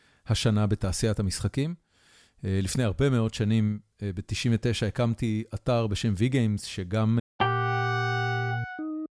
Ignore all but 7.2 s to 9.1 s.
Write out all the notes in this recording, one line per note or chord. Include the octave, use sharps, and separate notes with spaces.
A#2 G4 F#5
D#4